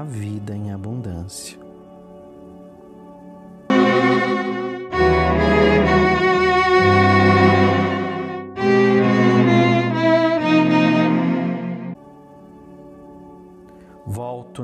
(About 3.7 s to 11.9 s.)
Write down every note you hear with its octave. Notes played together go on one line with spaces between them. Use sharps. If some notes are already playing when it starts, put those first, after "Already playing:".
Already playing: B2 G#3 C4 F#4
D#2 C#3 E3 G3 F#4
G#4
F#4
G2 E3 G3 C4
B2 G#3 C4 G4
F#4
F4
E4
C3 F3 A#3 D#4
D#4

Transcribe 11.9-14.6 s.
Volto